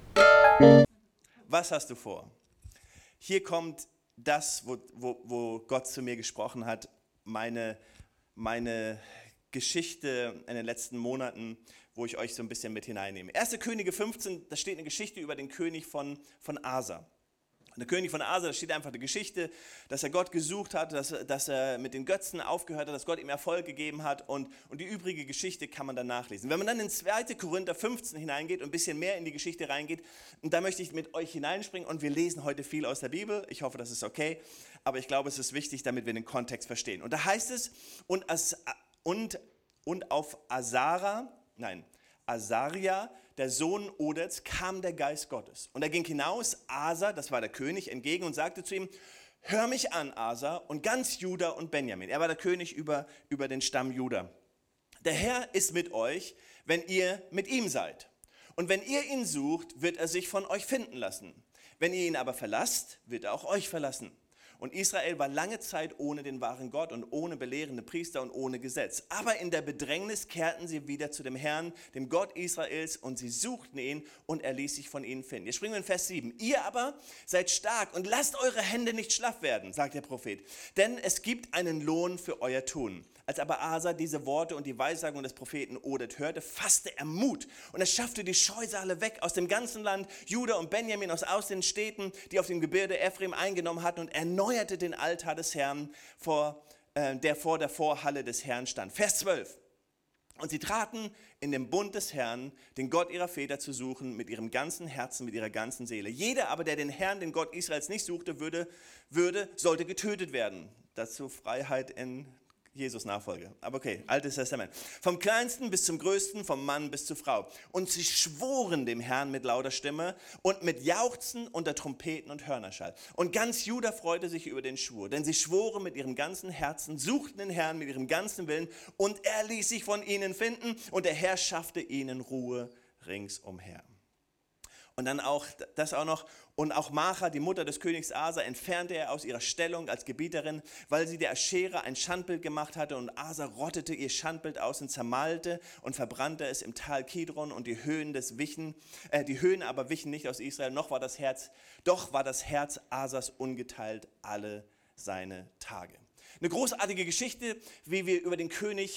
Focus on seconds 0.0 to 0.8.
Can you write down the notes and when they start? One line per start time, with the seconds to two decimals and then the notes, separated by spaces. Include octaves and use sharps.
0.16 A4 D5 D#5 F5
0.44 G#5
0.60 C#3 A#3 D5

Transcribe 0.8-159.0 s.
was hast du vor? Hier kommt das, wo, wo, wo Gott zu mir gesprochen hat, meine, meine Geschichte in den letzten Monaten, wo ich euch so ein bisschen mit hineinnehme. 1. Könige 15, da steht eine Geschichte über den König von, von Asa. Der König von Asa, da steht einfach die Geschichte, dass er Gott gesucht hat, dass, dass er mit den Götzen aufgehört hat, dass Gott ihm Erfolg gegeben hat und, und die übrige Geschichte kann man dann nachlesen. Wenn man dann in 2. Korinther 15 hineingeht und ein bisschen mehr in die Geschichte reingeht, und da möchte ich mit euch hineinspringen und wir lesen heute viel aus der Bibel. Ich hoffe, das ist okay, aber ich glaube, es ist wichtig, damit wir den Kontext verstehen. Und da heißt es, und, as, und und auf Asara, nein, Asaria, der Sohn Odets, kam der Geist Gottes. Und er ging hinaus, Asa, das war der König, entgegen und sagte zu ihm, hör mich an, Asa, und ganz Juda und Benjamin. Er war der König über, über den Stamm Juda. Der Herr ist mit euch, wenn ihr mit ihm seid. Und wenn ihr ihn sucht, wird er sich von euch finden lassen. Wenn ihr ihn aber verlasst, wird er auch euch verlassen. Und Israel war lange Zeit ohne den wahren Gott und ohne belehrende Priester und ohne Gesetz. Aber in der Bedrängnis kehrten sie wieder zu dem Herrn, dem Gott Israels, und sie suchten ihn und er ließ sich von ihnen finden. Jetzt springen wir in Vers 7. Ihr aber seid stark und lasst eure Hände nicht schlaff werden, sagt der Prophet, denn es gibt einen Lohn für euer Tun. Als aber Asa diese Worte und die Weissagung des Propheten Odet hörte, fasste er Mut und er schaffte die Scheusale weg aus dem ganzen Land, Juda und Benjamin aus, aus den Städten, die auf dem Gebirge Ephraim eingenommen hatten und erneuerte den Altar des Herrn, vor, äh, der vor der Vorhalle des Herrn stand. Vers 12. Und sie traten in den Bund des Herrn, den Gott ihrer Väter zu suchen, mit ihrem ganzen Herzen, mit ihrer ganzen Seele. Jeder aber, der den Herrn, den Gott Israels nicht suchte, würde, würde sollte getötet werden. Dazu Freiheit in Jesus Nachfolge. Aber okay, Altes Testament. Vom Kleinsten bis zum Größten, vom Mann bis zur Frau. Und sie schworen dem Herrn mit lauter Stimme und mit Jauchzen unter Trompeten und Hörnerschall. Und ganz Juda freute sich über den Schwur, denn sie schworen mit ihrem ganzen Herzen, suchten den Herrn mit ihrem ganzen Willen und er ließ sich von ihnen finden und der Herr schaffte ihnen Ruhe ringsumher. Und dann auch das auch noch. Und auch Macha, die Mutter des Königs Asa, entfernte er aus ihrer Stellung als Gebieterin, weil sie der Aschera ein Schandbild gemacht hatte. Und Asa rottete ihr Schandbild aus und zermalte und verbrannte es im Tal Kidron. Und die Höhen des wichen, äh, die Höhen aber wichen nicht aus Israel. Noch war das Herz, doch war das Herz Asas ungeteilt alle seine Tage. Eine großartige Geschichte, wie wir über den König